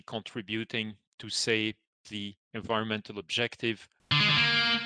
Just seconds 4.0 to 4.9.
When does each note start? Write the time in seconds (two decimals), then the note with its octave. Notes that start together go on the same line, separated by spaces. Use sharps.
4.12 D3
4.20 G#3
4.28 D3
4.37 A#3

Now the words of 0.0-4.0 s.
contributing to, say, the environmental objective